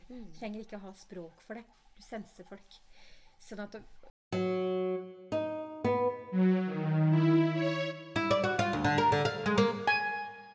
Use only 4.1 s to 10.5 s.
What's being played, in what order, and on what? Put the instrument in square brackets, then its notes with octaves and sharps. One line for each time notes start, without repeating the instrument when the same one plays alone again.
[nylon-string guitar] F#3
D#4
B3
[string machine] F#3
D#3
E4
C#5
[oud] E4
D5
F#4
F4
D2
D3
A#4
D3
F5
G#3
A#3
[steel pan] G#5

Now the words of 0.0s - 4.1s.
Du trenger ikke å ha språk for det. Du senser folk. Sånn at du